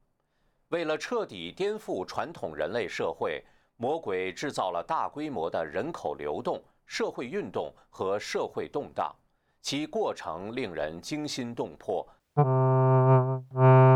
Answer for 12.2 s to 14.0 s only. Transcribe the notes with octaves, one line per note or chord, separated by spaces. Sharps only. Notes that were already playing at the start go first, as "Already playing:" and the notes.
D3
C3
C3